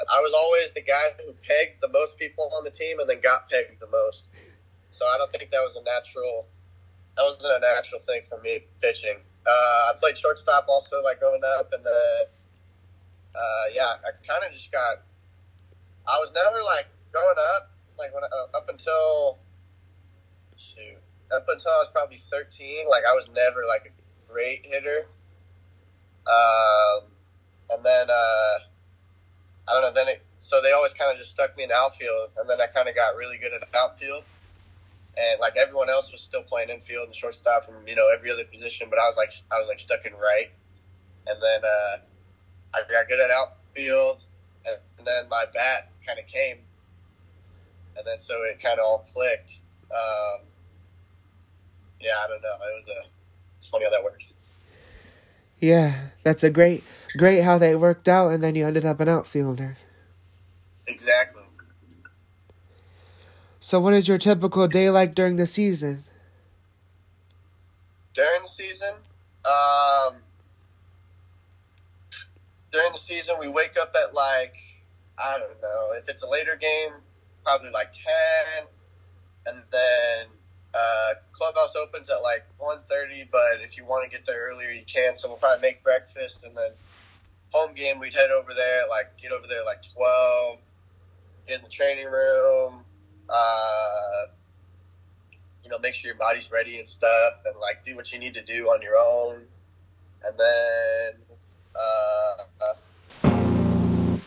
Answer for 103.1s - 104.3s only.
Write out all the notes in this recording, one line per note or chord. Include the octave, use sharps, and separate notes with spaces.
F2 A#2 F3 G3